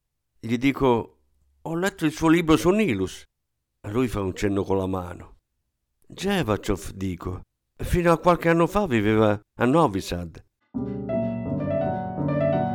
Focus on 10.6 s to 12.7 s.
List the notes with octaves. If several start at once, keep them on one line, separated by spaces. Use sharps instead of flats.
C#2 B2 G3
A#1 A#2 F#3 E5
G1 F#2 D3 F#3
D5
E5
A#1 A#2 F#3 F#5
F#1 F#2 D3
D5
E5
A#2 F#3 F#5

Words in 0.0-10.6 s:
Gli dico, ho letto il suo libro su Nilus. Lui fa un cenno con la mano. Jevachov, dico. Fino a qualche anno fa viveva a Novi Sad.